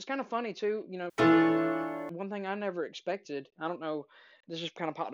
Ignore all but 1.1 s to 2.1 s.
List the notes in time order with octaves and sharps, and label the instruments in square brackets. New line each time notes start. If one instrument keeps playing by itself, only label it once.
[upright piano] E3 [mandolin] A3 D4 F4 C#5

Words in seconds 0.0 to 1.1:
it's kind of funny too. You know,